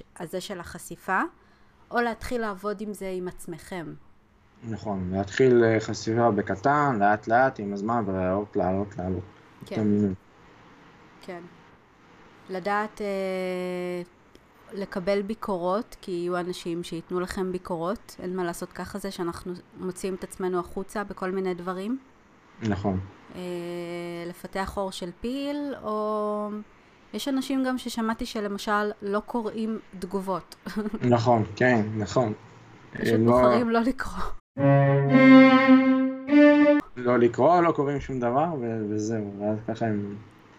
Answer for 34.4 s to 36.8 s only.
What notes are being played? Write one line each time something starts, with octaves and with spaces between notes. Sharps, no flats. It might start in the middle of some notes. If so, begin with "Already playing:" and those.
C#3
C4
D4